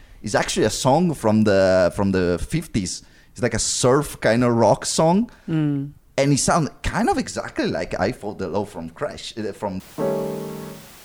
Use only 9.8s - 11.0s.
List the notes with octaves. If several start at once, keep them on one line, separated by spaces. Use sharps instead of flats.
D#3 G3 A3 C#4 G4 C#5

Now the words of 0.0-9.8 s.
is actually a song from the from the 50s. It's like a surf kind of rock song. And it sounds kind of exactly like I Fought the Law from Crash uh, from